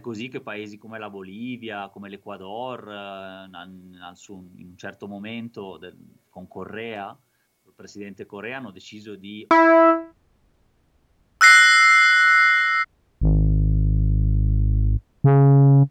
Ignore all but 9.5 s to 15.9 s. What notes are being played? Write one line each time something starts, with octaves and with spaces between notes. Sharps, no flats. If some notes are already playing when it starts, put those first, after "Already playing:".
E4
E6 F#6 A#6 C7
G#1
C#3